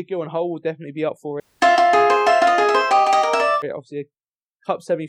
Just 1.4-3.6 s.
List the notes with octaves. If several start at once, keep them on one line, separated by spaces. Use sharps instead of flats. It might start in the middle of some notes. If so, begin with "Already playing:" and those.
F4 E5
F4
G#4
C5
F4 E5
F4
D#5
G#4
E5
C5
G4 D#5
G4
D#5
A#4
E5
D5